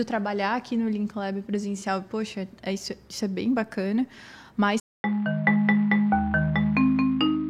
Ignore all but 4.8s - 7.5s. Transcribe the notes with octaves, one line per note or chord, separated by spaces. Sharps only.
G#3
D#3
G#3
G#3
G#3
D#2
D#3
G#3
C4
C4
D#4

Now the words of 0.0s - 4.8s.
trabalhar aqui no Link Lab presencial. Poxa, é isso, isso é bem bacana mas